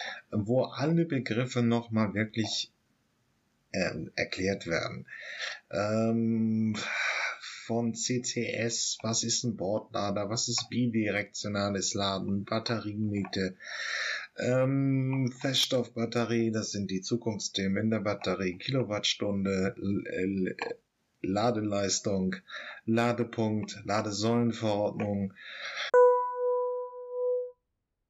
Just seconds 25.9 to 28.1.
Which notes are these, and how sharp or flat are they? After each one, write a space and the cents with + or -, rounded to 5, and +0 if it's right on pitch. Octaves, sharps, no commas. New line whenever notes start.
B4 +5